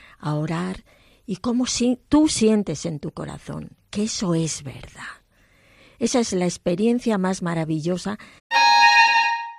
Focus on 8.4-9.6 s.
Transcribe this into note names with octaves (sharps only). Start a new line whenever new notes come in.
G#5 A#5